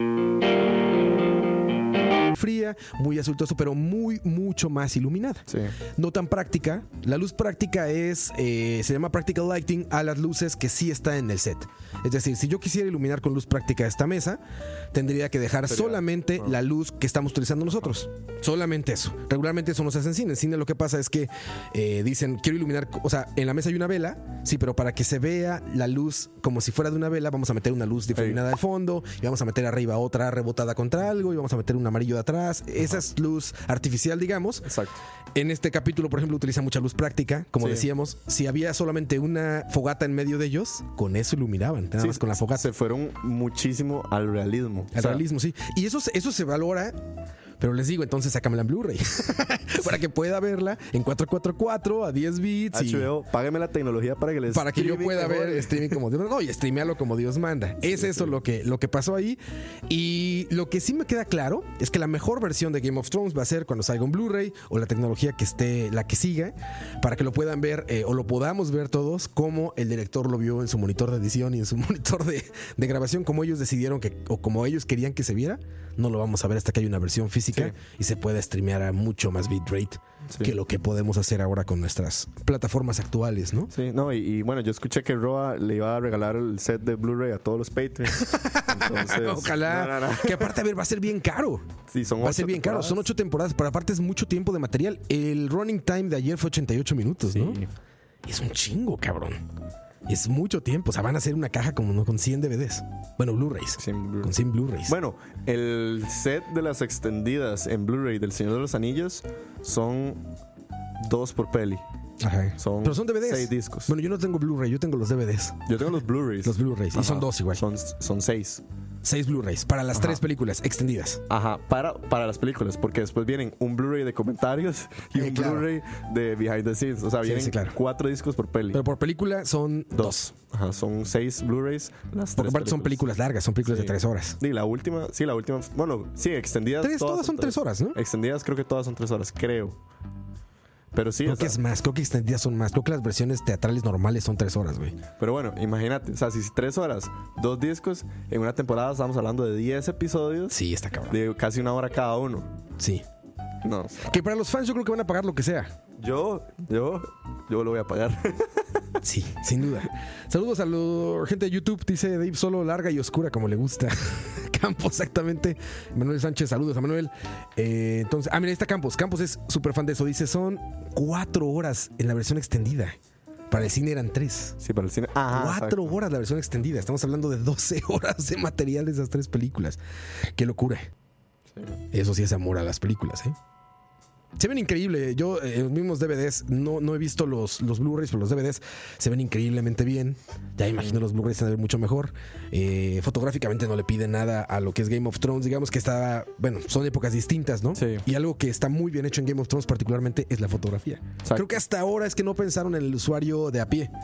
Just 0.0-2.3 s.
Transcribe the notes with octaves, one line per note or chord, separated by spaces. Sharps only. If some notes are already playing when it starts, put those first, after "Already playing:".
Already playing: A#2
F3
A#2 G3 A#3
A#2
F3
F3
F3
A#2
G#2 G3 A#3
D#4 G4
D#3